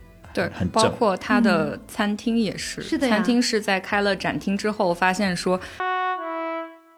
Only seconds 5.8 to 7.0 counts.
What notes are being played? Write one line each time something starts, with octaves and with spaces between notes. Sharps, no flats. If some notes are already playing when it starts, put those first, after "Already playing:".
Already playing: F#4
E4